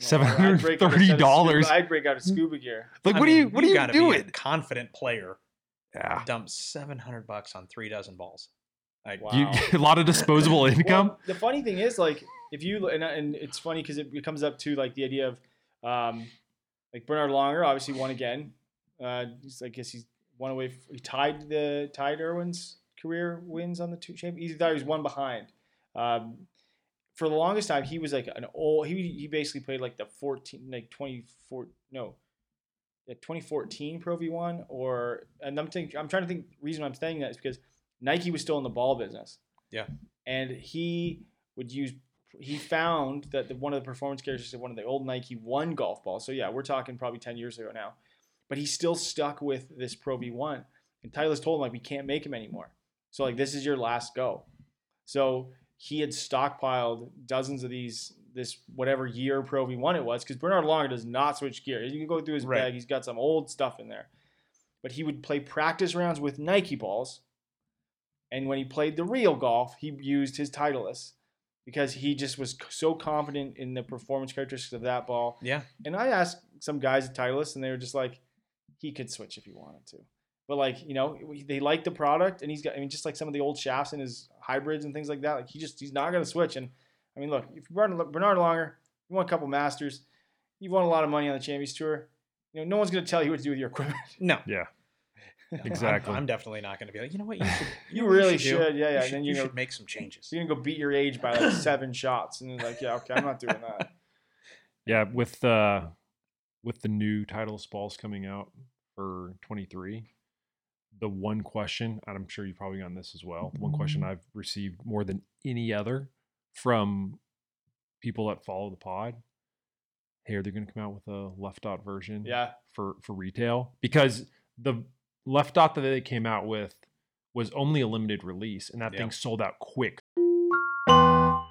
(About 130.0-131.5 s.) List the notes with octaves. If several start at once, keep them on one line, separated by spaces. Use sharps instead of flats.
F4
C#6 F6
E2 B4 G5 C6 D6 F#7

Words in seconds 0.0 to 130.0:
in the water? I'd break out of $730. I'd break out of scuba gear. like, I what mean, are you? What are you you gotta be doing? a confident player. Yeah, Dump 700 bucks on three dozen balls. Like, Wow. you a lot of disposable income. Well, the funny thing is, like, if you and, and it's funny because it, it comes up to like the idea of, um, like Bernhard Langer obviously won again. Uh, he's, I guess he's one away. He tied the tied Irwin's career wins on the two champion. He thought he was one behind. Um, for the longest time, he was like an old. He he basically played like the fourteen, like twenty four. No, yeah, 2014 Pro V1 or and I'm thinking I'm trying to think reason I'm saying that is because Nike was still in the ball business. Yeah. And he would use he found that the, one of the performance characteristics of one of the old Nike one golf balls. So yeah, we're talking probably 10 years ago now. But he still stuck with this Pro V1. And Titleist told him like we can't make him anymore. So like this is your last go. So he had stockpiled dozens of these this whatever year Pro V1 it was because Bernhard Langer does not switch gear. You can go through his Right. bag; he's got some old stuff in there. But he would play practice rounds with Nike balls, and when he played the real golf, he used his Titleist because he just was so confident in the performance characteristics of that ball. yeah. And I asked some guys at Titleist, and they were just like, he could switch if he wanted to. But like, you know, they like the product, and he's got. I mean, just like some of the old shafts in his hybrids and things like that. Like he just he's not going to switch. And I mean, look, if Bernhard, Bernhard Langer, you won a couple Masters, you've won a lot of money on the Champions Tour. You know, no one's going to tell you what to do with your equipment. No. Yeah, No, I'm- Exactly. I'm, definitely not going to be like, you know what? You, should, You know what really do? should, yeah, yeah, You and should, then you you know- should make some changes. You're going to go beat your age by like seven shots, and you're like, yeah, okay, I'm not doing that. yeah. With uh, with the new Titleist balls coming out for 23, the one question, and I'm sure you've probably gotten this as well, one question Mm-hmm. I've received more than any other from people that follow the pod. Hey, are they going to come out with a left dot version? Yeah. for for retail because the left dot that they came out with was only a limited release and that Yeah. thing sold out quick.